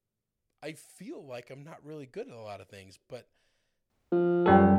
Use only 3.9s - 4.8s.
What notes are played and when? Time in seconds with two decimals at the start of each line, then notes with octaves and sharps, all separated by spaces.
4.12 F3
4.46 F#2 G3 G4 A4